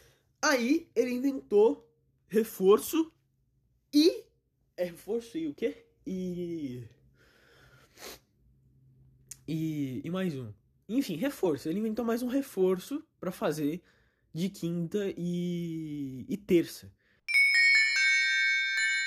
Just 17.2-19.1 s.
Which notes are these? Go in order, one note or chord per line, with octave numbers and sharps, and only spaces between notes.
D7
C#7
A#6
A6
G6
A6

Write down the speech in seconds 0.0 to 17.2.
Aí ele inventou reforço e. É reforço e o quê? E. E, e mais um. Enfim, reforço. Ele inventou mais um reforço para fazer de quinta e, e terça.